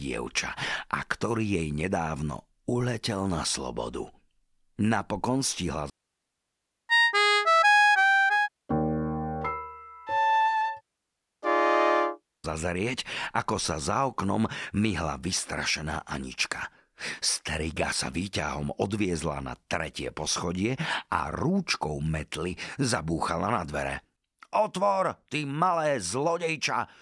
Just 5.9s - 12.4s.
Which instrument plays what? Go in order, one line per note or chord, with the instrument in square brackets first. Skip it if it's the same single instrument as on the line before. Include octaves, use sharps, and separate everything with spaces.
[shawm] A#5
G#4
E5
G#5
G5
G#5
[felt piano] D#2 D5
B5 E6 C7
[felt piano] C#5 [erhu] A5
[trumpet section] D#4 F4 G#4 D5 D#5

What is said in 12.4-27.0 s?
zazrieť, ako sa za oknom myhla vystrašená Anička. Striga sa výťahom odviezla na tretie poschodie a rúčkou metly zabúchala na dvere. Otvor, ty malé zlodejča!